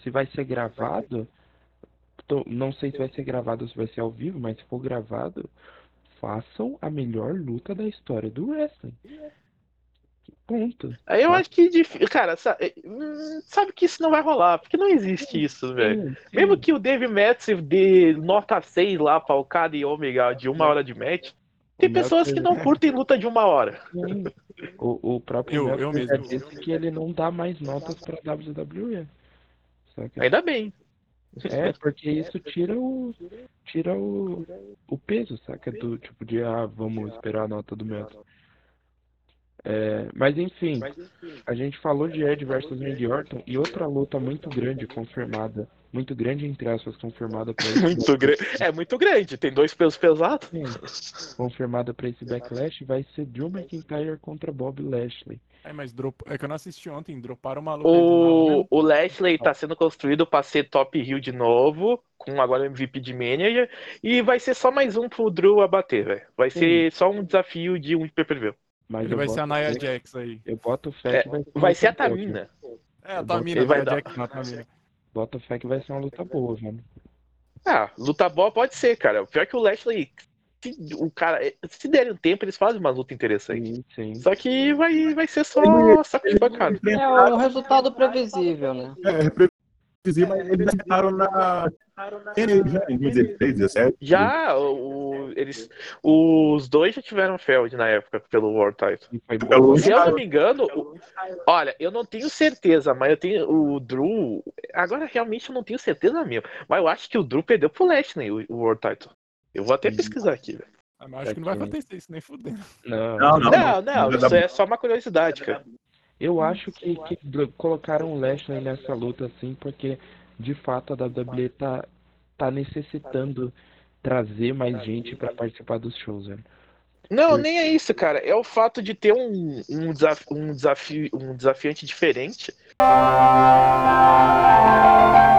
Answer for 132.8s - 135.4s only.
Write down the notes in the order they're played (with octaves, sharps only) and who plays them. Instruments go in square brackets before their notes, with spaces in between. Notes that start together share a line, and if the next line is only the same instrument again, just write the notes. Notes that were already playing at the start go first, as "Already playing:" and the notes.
Already playing: [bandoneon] C4 [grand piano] D5
[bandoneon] C3
C3
C4
C3
F4
C4
[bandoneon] C3 [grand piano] G5
[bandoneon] F4
[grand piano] A5
[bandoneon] C4
[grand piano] F5
[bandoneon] C3
[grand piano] G5
[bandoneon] A3 [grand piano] A5
[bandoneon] F4 [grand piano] G5
[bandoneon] A3 [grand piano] F5
[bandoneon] C3 [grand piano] F5
[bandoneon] A3 [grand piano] G5